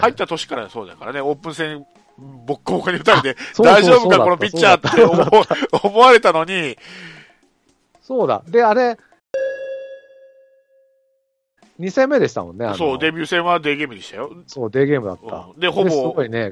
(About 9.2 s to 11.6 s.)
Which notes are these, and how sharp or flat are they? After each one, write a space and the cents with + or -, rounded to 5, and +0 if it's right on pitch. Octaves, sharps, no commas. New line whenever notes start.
C5 +40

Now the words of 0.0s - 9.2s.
入った年からそうだからね、オープン戦、ボッコボコに打たれて、大丈夫か、このピッチャーって思う思われたのに、そうだ。で、あれ、